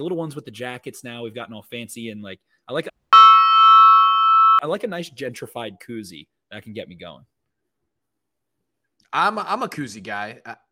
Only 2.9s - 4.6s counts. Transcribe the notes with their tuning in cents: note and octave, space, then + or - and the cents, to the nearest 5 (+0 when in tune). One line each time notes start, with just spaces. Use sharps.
C#6 +0 E6 +0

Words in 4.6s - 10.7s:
I like a nice gentrified koozie that can get me going. I'm a, I'm a koozie guy uh,